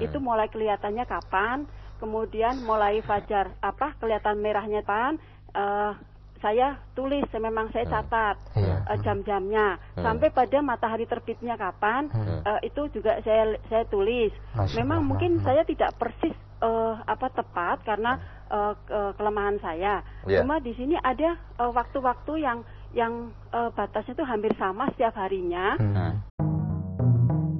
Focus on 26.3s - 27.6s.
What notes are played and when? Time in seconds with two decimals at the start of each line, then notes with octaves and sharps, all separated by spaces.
26.39 G#2 D#3
26.50 F#2
26.59 G#2
26.70 F#2
26.99 F2 B2
27.09 A#2
27.15 F2 B2
27.30 D#3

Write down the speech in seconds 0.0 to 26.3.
itu mulai kelihatannya kapan, kemudian mulai fajar apa kelihatan merahnya kapan. Uh, saya tulis memang saya hmm. catat hmm. uh, jam-jamnya hmm. sampai pada matahari terbitnya kapan hmm. uh, itu juga saya saya tulis Masya memang Allah. mungkin hmm. saya tidak persis uh, apa tepat karena uh, ke kelemahan saya yeah. cuma di sini ada waktu-waktu uh, yang yang uh, batasnya itu hampir sama setiap harinya hmm.